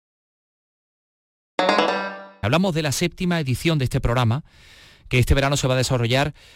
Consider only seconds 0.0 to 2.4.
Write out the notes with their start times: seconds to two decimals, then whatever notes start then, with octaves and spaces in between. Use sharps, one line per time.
1.59 F#3
1.69 G#3
1.78 E3
1.88 G3